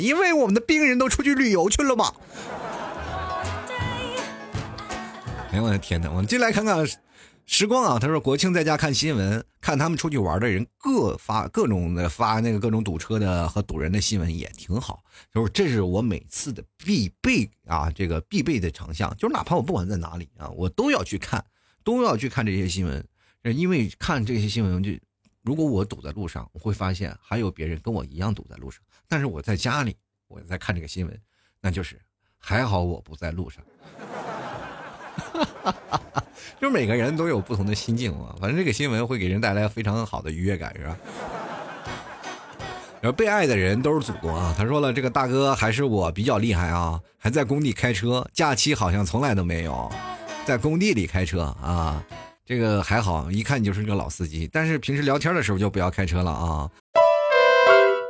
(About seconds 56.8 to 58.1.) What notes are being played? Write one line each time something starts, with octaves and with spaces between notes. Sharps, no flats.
D5 E5 B5
B4 C5
G4 E5 C#6 F6